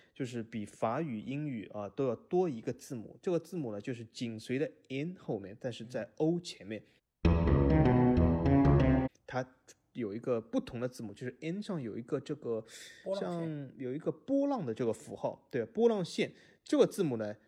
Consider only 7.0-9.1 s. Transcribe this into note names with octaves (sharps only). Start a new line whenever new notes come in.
E2
C#2
D#3
B2
E2
C#3
C#2
C3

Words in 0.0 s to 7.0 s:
就是比法语、英语啊都要多一个字母。这个字母呢，就是紧随的 n 后面，但是在 o 前面，